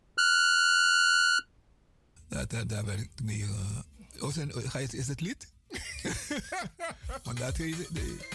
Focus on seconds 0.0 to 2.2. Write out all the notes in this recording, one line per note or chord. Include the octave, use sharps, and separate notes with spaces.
F6 F#6